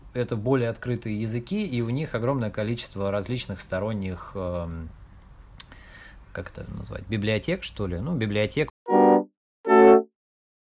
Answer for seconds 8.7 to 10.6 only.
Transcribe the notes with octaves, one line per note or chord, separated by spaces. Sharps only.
G3 B3 D4 F#4 A#4
A3 C#4 F#4 A4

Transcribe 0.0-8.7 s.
это более открытые языки, и у них огромное количество различных сторонних эм, как это назвать, библиотек, что ли, ну, библиотек